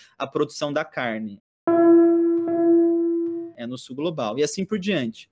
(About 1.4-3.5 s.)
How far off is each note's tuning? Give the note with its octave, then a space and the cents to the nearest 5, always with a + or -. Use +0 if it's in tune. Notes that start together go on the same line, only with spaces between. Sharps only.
E4 +40
E4 +40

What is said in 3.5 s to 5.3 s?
É no sul global. E assim por diante.